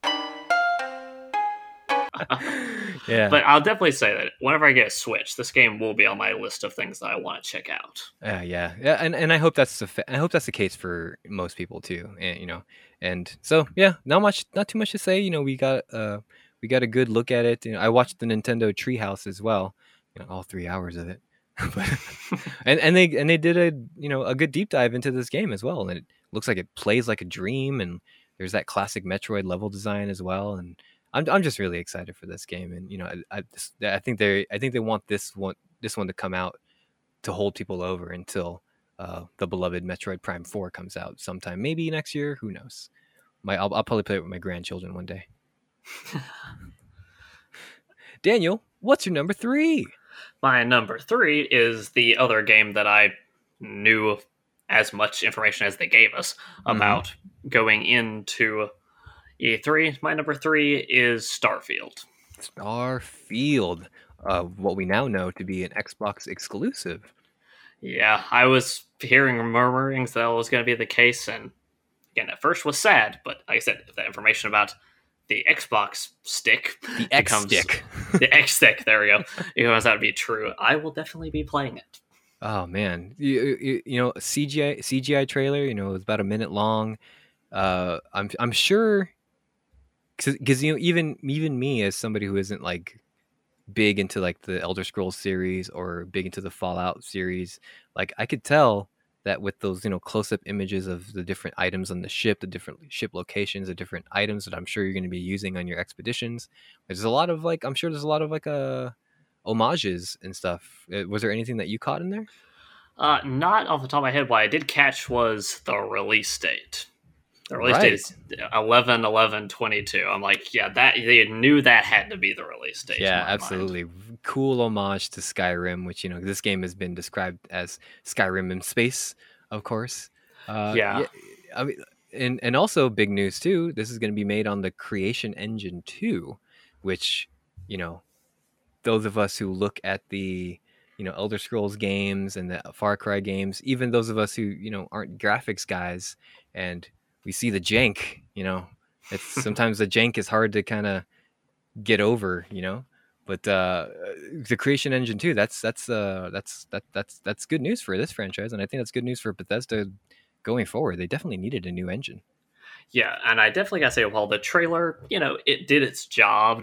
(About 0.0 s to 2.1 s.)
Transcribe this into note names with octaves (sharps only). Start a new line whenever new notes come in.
D#3 D4 G#4 B5
F5
C4
G#4
D3 C#4 B4